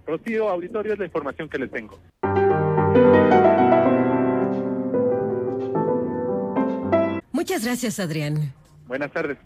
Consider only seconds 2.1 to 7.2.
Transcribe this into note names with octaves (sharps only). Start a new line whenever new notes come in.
G2 G4
G4
D#3 G4
G2 G4
B3 B4
G2
D#4 D#5
A3 F#4 F#5
E4 E5
B2 F#4 F#5
E4 E5
B2 C4 C5
C4
G3
C4
A2 B3 B4
G4
A2
F#4
C4 G4
G4
E3 A3 A4
B3 B4
F#2
G3
A3 C4 C5
G2
E4 E5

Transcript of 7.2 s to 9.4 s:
Muchas gracias, Adrián. Buenas tardes.